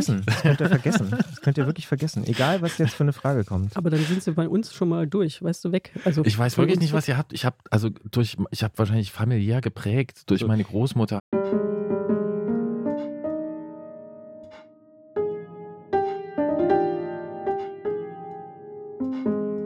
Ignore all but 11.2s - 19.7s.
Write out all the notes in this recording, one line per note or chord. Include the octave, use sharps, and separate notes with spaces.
G3
G#3
G3
G#3
A#3
D4
D#4
G#4
G4
D4
D#4
F4
G4
G4
G#4
C4
G#3